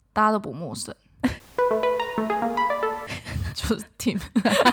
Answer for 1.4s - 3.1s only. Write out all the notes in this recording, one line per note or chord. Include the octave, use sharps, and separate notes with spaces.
B4
A3
B4
A#5
A3
G#4
A#3
B5
D5
A4